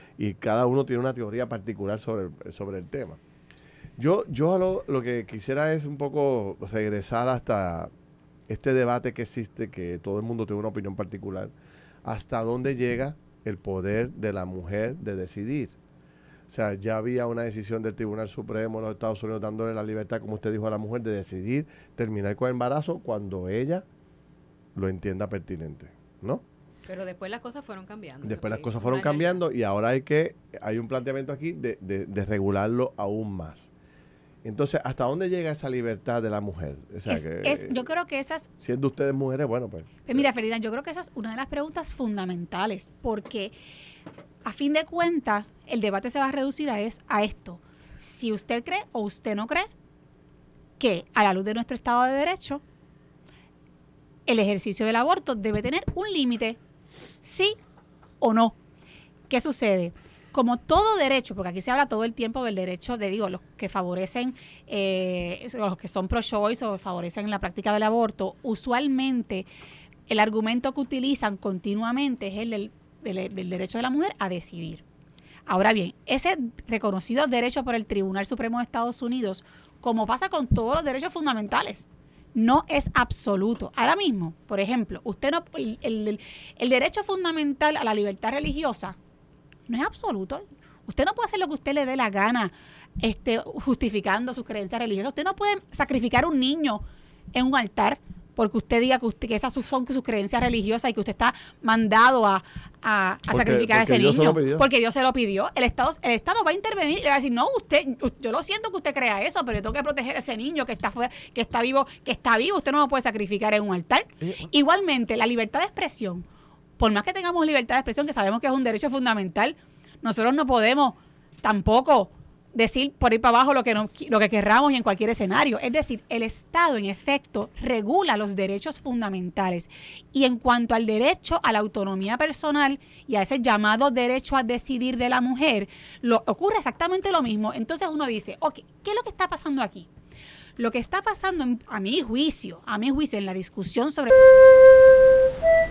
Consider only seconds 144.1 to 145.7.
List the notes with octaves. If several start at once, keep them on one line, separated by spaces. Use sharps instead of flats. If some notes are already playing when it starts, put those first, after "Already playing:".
Already playing: C5
E5